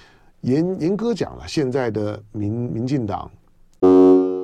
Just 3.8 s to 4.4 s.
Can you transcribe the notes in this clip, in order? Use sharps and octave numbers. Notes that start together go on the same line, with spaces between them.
F#2